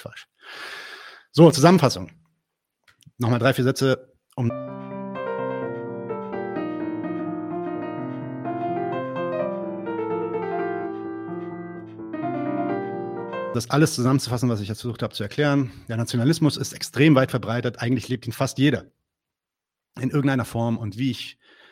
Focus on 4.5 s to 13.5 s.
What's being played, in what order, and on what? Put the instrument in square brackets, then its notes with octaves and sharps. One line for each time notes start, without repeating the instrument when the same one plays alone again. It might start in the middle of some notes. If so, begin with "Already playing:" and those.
Already playing: [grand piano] C3 D5
G3
G3
G3 C5
A#4
C3 C5
C5
A#2 A#4
G3
G3 A4
A#2 G4
F3 D#4
A2 D#4
F3 D#4
D#4
F3
F3 F4
D#4
A#2
D#4
C3
C3
A2 F4
F4
F3
G4
C3 C5
F3 C5
D#5
G3 D5
A2
A2 A#4
A4
F3 A4
A4
F3 A4
G4
F4
A2 G4
A2
A2
F3
F3
A2
A2
D#4
C3 F4
D4
G3 D#4
F4
A#2 G4
F3
G3 A#4
C5